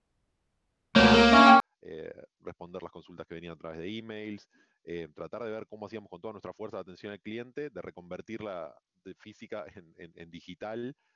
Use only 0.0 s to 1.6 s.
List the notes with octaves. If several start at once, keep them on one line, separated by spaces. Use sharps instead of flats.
C#2 B2 A3 A#3 B4 C#5
A#3 A#4
C#4 D4 E5
G5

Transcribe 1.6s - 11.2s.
eh, responder las consultas que venían a través de emails, eh, tratar de ver cómo hacíamos con toda nuestra fuerza de atención al cliente, de reconvertirla de física en, digital